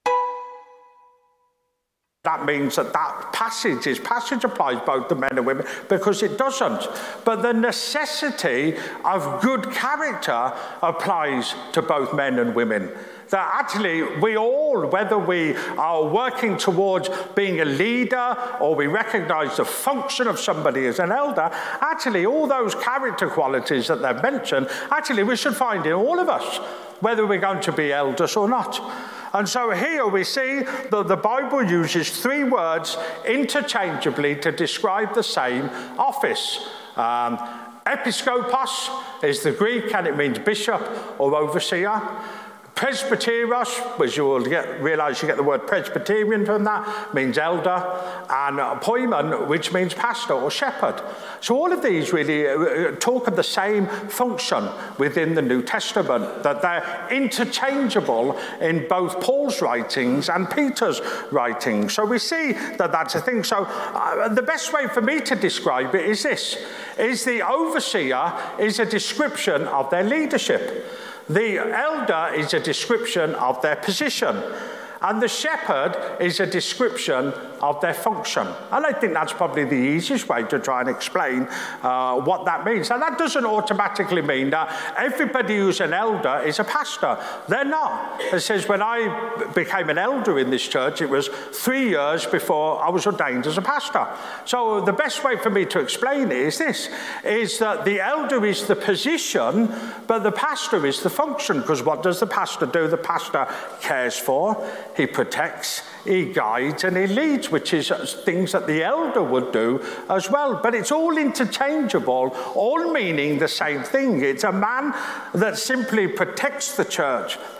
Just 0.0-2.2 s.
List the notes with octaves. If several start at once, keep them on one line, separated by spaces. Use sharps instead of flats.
B4 G#5 B5